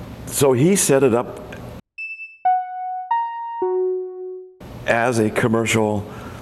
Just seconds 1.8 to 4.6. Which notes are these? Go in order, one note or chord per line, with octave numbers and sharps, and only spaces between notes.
E7
F#5
A#5
F#4